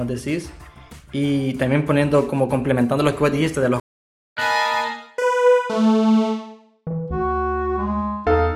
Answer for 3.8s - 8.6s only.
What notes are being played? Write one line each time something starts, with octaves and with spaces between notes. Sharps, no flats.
A#3 D#5 G#5 A5 B5 F#6
B4
A3
E3
D2 F#4
G#3
E2 D#4 A4 F5